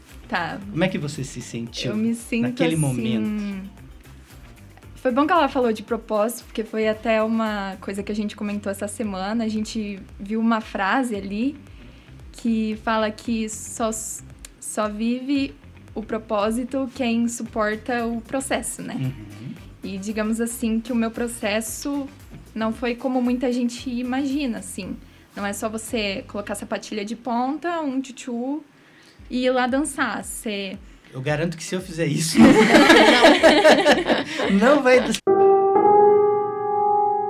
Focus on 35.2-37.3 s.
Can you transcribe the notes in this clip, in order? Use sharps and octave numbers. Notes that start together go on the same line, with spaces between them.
G4
G#4